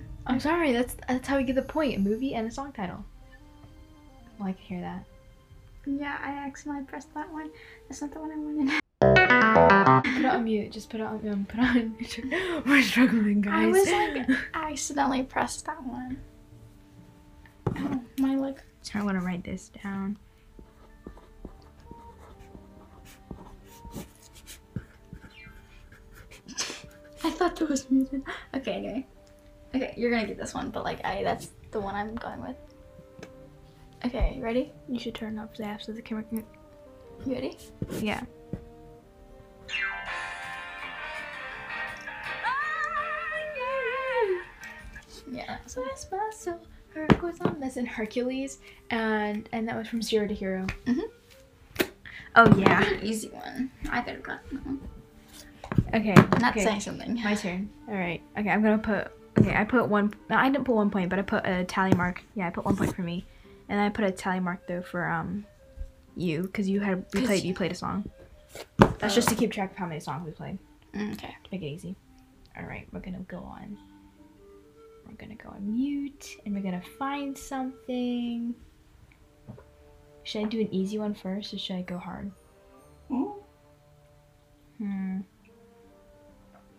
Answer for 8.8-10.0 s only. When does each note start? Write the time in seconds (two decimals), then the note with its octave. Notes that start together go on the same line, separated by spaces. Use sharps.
9.02 C2
9.16 F#4
9.30 B3
9.42 A3
9.55 E2
9.70 G3
9.86 C3